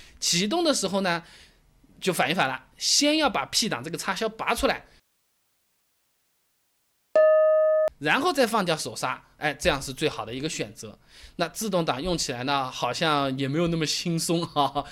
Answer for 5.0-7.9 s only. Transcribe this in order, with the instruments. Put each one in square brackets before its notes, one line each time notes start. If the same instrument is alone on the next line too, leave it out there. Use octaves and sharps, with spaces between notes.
[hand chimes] D#5